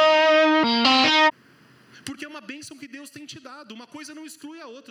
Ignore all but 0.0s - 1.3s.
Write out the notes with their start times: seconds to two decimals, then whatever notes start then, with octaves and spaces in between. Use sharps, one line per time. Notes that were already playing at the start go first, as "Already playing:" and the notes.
Already playing: D#4
0.64 A#3
0.84 C4
1.04 D#4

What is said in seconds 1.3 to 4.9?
Porque é uma bênção que Deus tem te dado, uma coisa não exclui a outra.